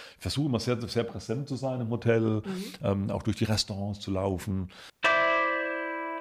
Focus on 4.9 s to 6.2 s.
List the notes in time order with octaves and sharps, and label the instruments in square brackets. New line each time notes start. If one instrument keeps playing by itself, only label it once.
[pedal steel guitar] E4 C5 D5 E5 D6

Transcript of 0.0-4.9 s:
Ich versuche immer sehr, sehr präsent zu sein im Hotel, mhm. ähm, auch durch die Restaurants zu laufen.